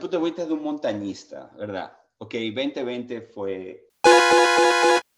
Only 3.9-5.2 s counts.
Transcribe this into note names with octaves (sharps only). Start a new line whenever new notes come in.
F4 B4 G#5